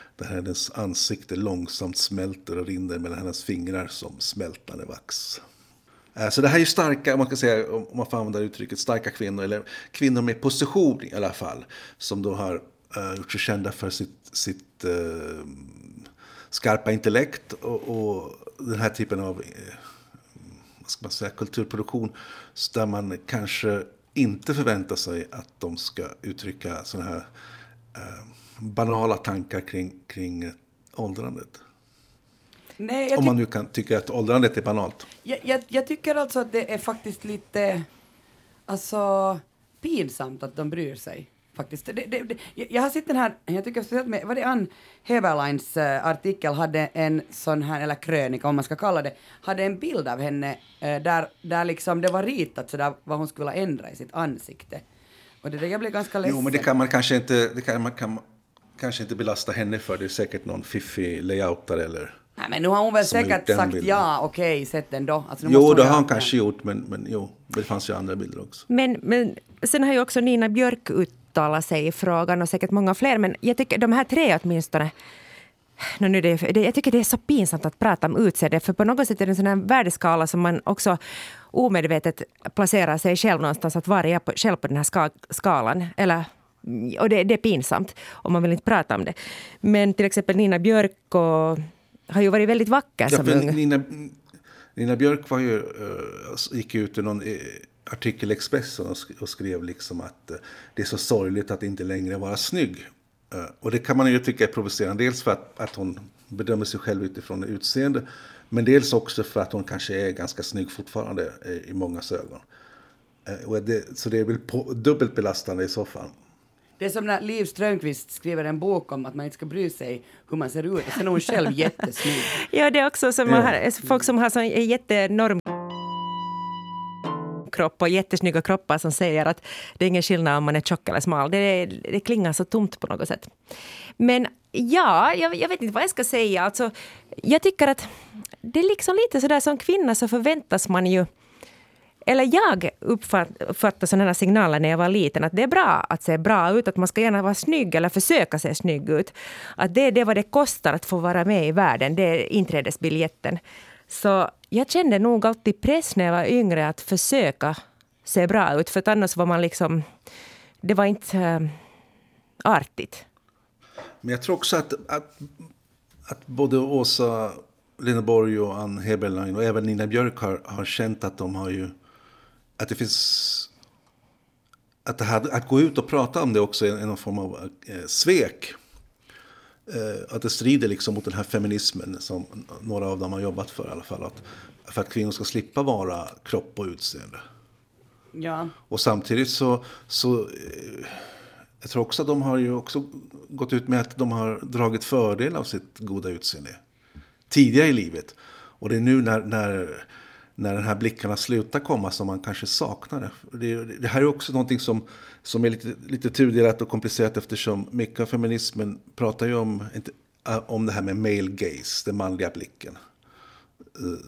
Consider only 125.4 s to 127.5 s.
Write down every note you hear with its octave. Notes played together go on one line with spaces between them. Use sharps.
G2 F3
B5
E2 D3 C6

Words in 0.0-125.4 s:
där hennes ansikte långsamt smälter och rinner mellan hennes fingrar som smältande vax. Eh, så det här är starka, om man, ska säga, om man får använda uttrycket, starka kvinnor, eller kvinnor med position i alla fall, som då har uh, gjort sig kända för sitt, sitt uh, skarpa intellekt och, och, den här typen av uh, vad ska man säga, kulturproduktion där man kanske inte förväntar sig att de ska uttrycka sådana här banala tankar kring, kring åldrandet. Nej, Om man nu kan tycka att åldrandet är banalt. Jag, jag, jag, tycker alltså att det är faktiskt lite alltså, pinsamt att de bryr sig. Faktiskt. Det, det, det, jag har sett den här, jag tycker speciellt med, var det Ann Heberleins uh, artikel hade en sån här, eller krönika om man ska kalla det, hade en bild av henne uh, där, där liksom det var ritat sådär vad hon skulle ändra i sitt ansikte. Och det där jag blev ganska ledsen. Jo, men det kan man kanske inte, det kan man kan, kanske inte belasta henne för. Det är säkert någon fiffig layoutare eller Nej, men nu har hon väl säkert sagt bilden. ja, okej, okay, sätt den då. Alltså, jo, det har hon kanske gjort, men, men jo, det fanns ju andra bilder också. Men, men sen har ju också Nina Björk uttalat sig i frågan och säkert många fler, men jag tycker de här tre åtminstone No, nu det, det, jag tycker det är så pinsamt att prata om utseende, för på något sätt är det en sån här värdeskala som man också omedvetet placerar sig själv någonstans, att vara jag själv på den här ska, skalan. Eller, och det, det, är pinsamt, och man vill inte prata om det. Men till exempel Nina Björk och har ju varit väldigt vacker som ung. Nina, Nina Björk var ju, uh, gick ut i någon artikel i Expressen och, sk och skrev liksom att uh, det är så sorgligt att inte längre vara snygg. och det kan man ju tycka är provocerande. Dels för att, att hon bedömer sig själv utifrån utseende. Men dels också för att hon kanske är ganska snygg fortfarande i mångas ögon. det, så det är väl på, dubbelt belastande i så fall. Det är som när Liv Strömquist skriver en bok om att man inte ska bry sig hur man ser ut. Och sen är hon själv jättesnygg. ja, det är också som har, folk som har sån jättenorm